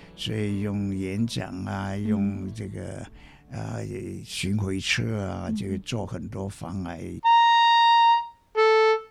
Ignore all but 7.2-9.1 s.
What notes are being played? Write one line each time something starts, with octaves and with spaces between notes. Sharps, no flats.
A#5
A4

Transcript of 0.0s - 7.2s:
所以用演讲啊，嗯、用这个啊巡回车啊，就、嗯、做很多防癌